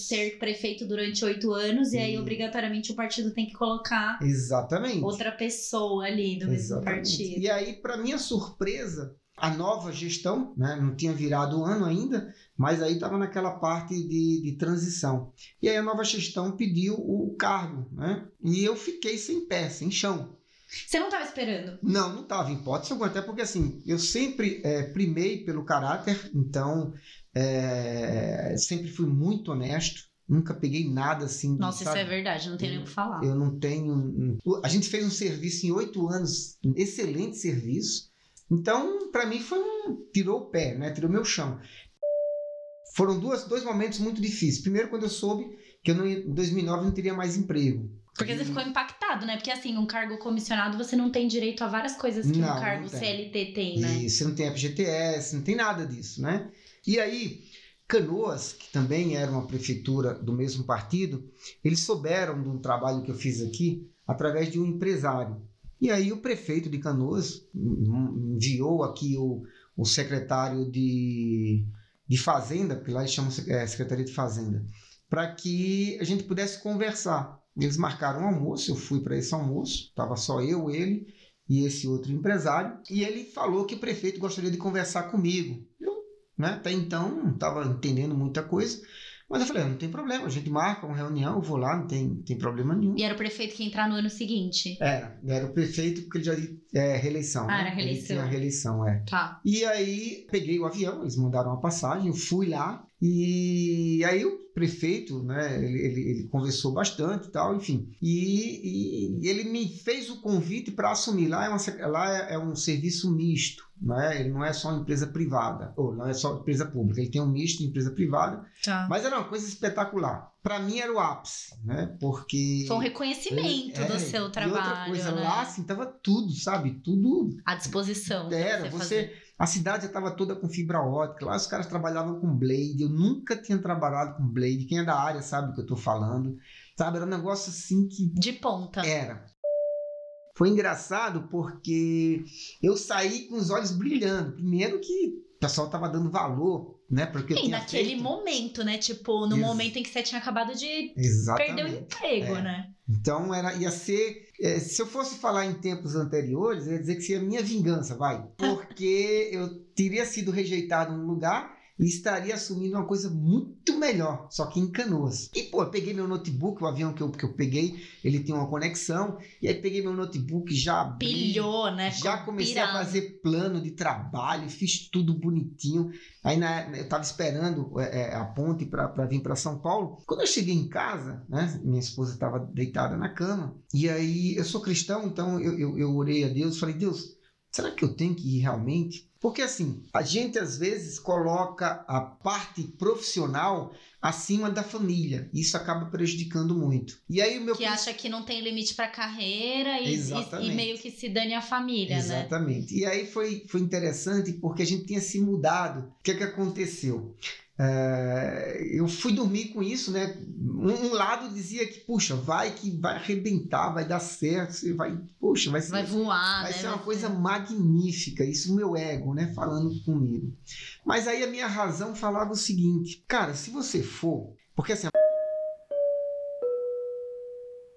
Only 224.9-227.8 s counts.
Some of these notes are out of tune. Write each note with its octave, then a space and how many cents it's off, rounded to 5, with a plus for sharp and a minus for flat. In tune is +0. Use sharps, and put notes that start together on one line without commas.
D#5 -5
D5 -40
B4 -15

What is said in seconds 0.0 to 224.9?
ser prefeito durante oito anos e aí, Isso. obrigatoriamente, o partido tem que colocar Exatamente. outra pessoa ali do mesmo Exatamente. partido. E aí, para minha surpresa, a nova gestão, né, não tinha virado o ano ainda, mas aí estava naquela parte de, de transição. E aí a nova gestão pediu o cargo, né? E eu fiquei sem pé, sem chão. Você não estava esperando? Não, não estava em hipótese alguma, até porque assim, eu sempre é, primei pelo caráter, então é, sempre fui muito honesto, nunca peguei nada assim. Nossa, isso sabe? é verdade, não tem nem o que falar. Eu não tenho. A gente fez um serviço em oito anos, um excelente serviço. Então, para mim, foi um. Tirou o pé, né? Tirou meu chão. Foram duas, dois momentos muito difíceis. Primeiro, quando eu soube que eu não em 2009 eu não teria mais emprego. Porque você ficou impactado, né? Porque assim, um cargo comissionado você não tem direito a várias coisas que Não, um cargo. CLT tem, né? E você não tem FGTS, não tem nada disso, né? E aí, Canoas, que também era uma prefeitura do mesmo partido, eles souberam de um trabalho que eu fiz aqui através de um empresário. E aí o prefeito de Canoas enviou aqui o, o secretário de, de Fazenda, porque lá eles chamam é, Secretaria de Fazenda, para que a gente pudesse conversar. Eles marcaram um almoço, eu fui para esse almoço, estava só eu, ele e esse outro empresário, e ele falou que o prefeito gostaria de conversar comigo. Eu, né, até então, não estava entendendo muita coisa, mas eu falei, "Ah, não tem problema, a gente marca uma reunião, eu vou lá, não tem, tem problema nenhum. E era o prefeito que ia entrar no ano seguinte. Era, era o prefeito porque ele já é reeleição. Ah, né? era reeleição. Ele tinha reeleição, é. Tá. E aí peguei o avião, eles mandaram uma passagem, eu fui lá e aí o prefeito, né, ele, ele, ele conversou bastante e tal, enfim. E, e ele me fez o convite para assumir. Lá, é, uma, lá é, é um serviço misto, né? ele não é só uma empresa privada, ou não é só empresa pública, ele tem um misto de empresa privada, Tá. mas era uma coisa espetacular. Para mim era o ápice, né? Porque... Foi um reconhecimento É, do seu E outra trabalho, coisa, né? lá assim, tava tudo, sabe? Tudo À disposição. era. você Você. A cidade já estava toda com fibra ótica. Lá os caras trabalhavam com Blade. Eu nunca tinha trabalhado com Blade. Quem é da área sabe o que eu tô falando. Sabe? Era um negócio assim que De ponta. era. Foi engraçado porque eu saí com os olhos brilhando. Primeiro que o pessoal tava dando valor, né? Porque E naquele feito. momento, né? Tipo, no Ex- momento em que você tinha acabado de Exatamente. perder o emprego, É. né? Então era, ia ser. eh, se eu fosse falar em tempos anteriores, eu ia dizer que seria minha vingança, vai. Porque eu teria sido rejeitado num lugar e estaria assumindo uma coisa muito melhor, só que em canoas. E, pô, eu peguei meu notebook, o avião que eu, que eu peguei, ele tem uma conexão, e aí peguei meu notebook, já abri, Pilhou, né? já Ficou comecei pirado. a fazer plano de trabalho, fiz tudo bonitinho. Aí na, eu estava esperando é, é, a ponte para vir para São Paulo. Quando eu cheguei em casa, né, minha esposa estava deitada na cama. E aí eu sou cristão, então eu, eu, eu orei a Deus, falei: Deus, será que eu tenho que ir realmente? Porque assim, a gente às vezes coloca a parte profissional acima da família. Isso acaba prejudicando muito. E aí o meu que acha que não tem limite para carreira e, e, e, meio que se dane a família, Exatamente. né? Exatamente. E aí foi, foi interessante porque a gente tinha se mudado. O que é que aconteceu? É, eu fui dormir com isso, né? Um, um, lado dizia que, puxa, vai que vai arrebentar, vai dar certo, você vai, puxa, vai ser, vai voar, vai né? ser uma coisa magnífica. Isso meu ego, né? Falando comigo. Mas aí a minha razão falava o seguinte, cara, se você for, porque assim, a